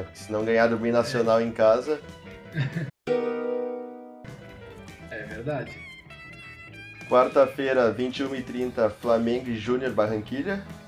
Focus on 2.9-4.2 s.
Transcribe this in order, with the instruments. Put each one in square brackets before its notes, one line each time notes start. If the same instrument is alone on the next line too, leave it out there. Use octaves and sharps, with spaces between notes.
[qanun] B3 D#4 G4 A#4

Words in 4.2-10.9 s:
É verdade. Quarta-feira, 21h30, Flamengo e Júnior Barranquilha.